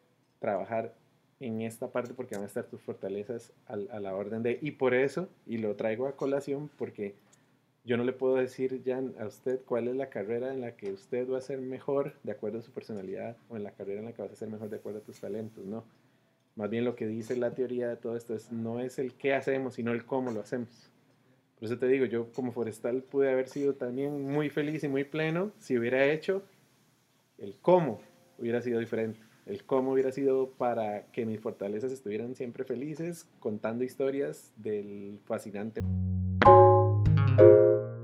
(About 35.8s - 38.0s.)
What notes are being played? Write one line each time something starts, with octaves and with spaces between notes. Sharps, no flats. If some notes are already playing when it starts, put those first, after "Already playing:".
Already playing: F#2
A#2
G#2 F#4 C#5 G#5 C6
D#3
C#3
C3
A#2 F4 G#4 C5 D#5